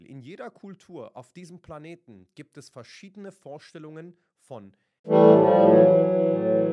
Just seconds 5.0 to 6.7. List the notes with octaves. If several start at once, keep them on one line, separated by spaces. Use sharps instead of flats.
E3 G3 A3
A2
F3 G3
A2
E3 F#3
E3
E3
A2
E3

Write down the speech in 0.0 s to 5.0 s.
In jeder Kultur auf diesem Planeten gibt es verschiedene Vorstellungen von